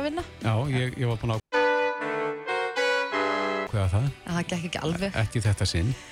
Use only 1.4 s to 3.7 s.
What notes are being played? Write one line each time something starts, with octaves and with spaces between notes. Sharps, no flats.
D4 B4
D3 D#3 A3
F#4 A#4 C5
C#4 B4
G2 G3 G#4 E5 C6